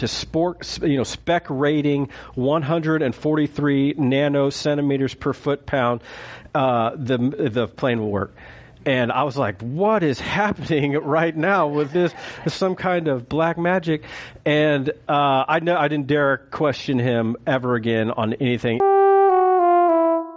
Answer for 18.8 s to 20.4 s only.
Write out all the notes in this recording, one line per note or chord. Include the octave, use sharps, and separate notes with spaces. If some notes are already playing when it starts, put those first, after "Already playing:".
Already playing: G4
F#4
F4
E4